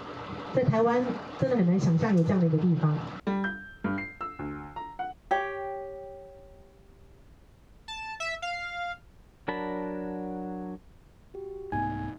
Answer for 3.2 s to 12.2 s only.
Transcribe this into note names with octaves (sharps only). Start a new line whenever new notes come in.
G3
G6
G2
C7
E6
D2
A#5
F#5
G4 C#5 G5
A5
E5
F5
F#3 D4 A#4 A5 B5
F#4 G4
C2 G#2 A3 B3 D#4 G#5 G#6